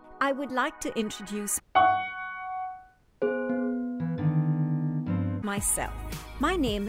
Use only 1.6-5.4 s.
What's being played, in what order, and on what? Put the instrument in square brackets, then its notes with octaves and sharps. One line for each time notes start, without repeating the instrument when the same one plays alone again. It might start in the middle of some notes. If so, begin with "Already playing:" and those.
[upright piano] F#5 C#6
[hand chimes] B3 G#4 C5
B3
[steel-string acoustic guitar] E3
D3 D#3
G2 F3 C4